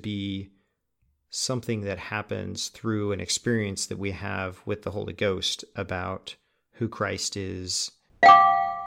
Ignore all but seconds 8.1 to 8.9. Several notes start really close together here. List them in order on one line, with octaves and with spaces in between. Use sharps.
F5 G5 D6